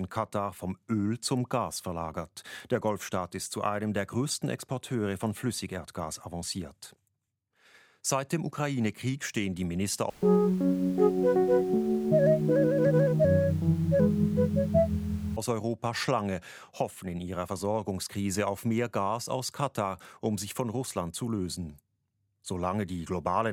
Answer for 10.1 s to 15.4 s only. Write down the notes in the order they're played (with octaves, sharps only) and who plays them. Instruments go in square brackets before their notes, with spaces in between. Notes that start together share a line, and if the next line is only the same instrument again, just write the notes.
[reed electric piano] F#3 [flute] G#4
[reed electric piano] C#4
[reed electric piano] F#4 [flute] G#4
[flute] B4
[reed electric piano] F#4
[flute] B4
[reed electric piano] A3
[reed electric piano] D#3 [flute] D#5
[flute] C#5
D#5
[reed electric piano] D#4 [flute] B4
[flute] C#5
B4
C#5
B4
[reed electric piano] D#3 [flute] C#5
[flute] B4
C#5
B4
D#5
[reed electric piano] F#2 [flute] C#5
[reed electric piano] E3
[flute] C#5
[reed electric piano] G#3 [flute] B4
[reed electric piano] F#2 [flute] B4
[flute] C#5
[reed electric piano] E2 [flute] E5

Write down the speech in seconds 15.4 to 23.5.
aus Europa Schlange, hoffen in ihrer Versorgungskrise auf mehr Gas aus Katar, um sich von Russland zu lösen. Solange die globale